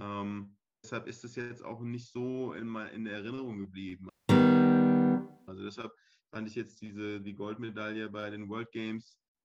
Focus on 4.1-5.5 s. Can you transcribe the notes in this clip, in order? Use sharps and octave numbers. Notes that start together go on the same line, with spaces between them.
D#3 G3 B3